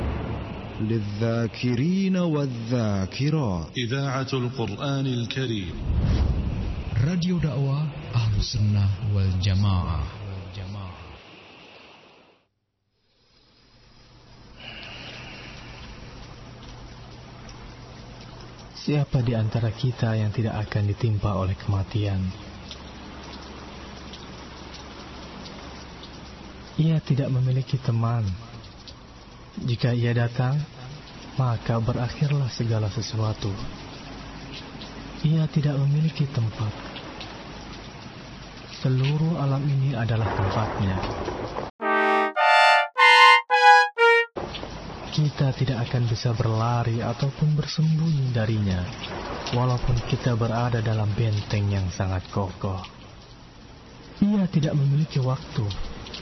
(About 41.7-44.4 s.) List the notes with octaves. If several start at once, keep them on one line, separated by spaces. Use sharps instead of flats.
A3 D#4 G4
D5 D#5 F5 F#5 A5
B4 A5 A#5 C6
B4 G#5
A#4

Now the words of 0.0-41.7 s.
للذاكرين والذاكرات إذاعة القرآن الكريم راديو دعوة أهل السنة والجماعة Siapa di antara kita yang tidak akan ditimpa oleh kematian? Ia tidak memiliki teman. Jika ia datang, maka berakhirlah segala sesuatu. Ia tidak memiliki tempat. Seluruh alam ini adalah tempatnya.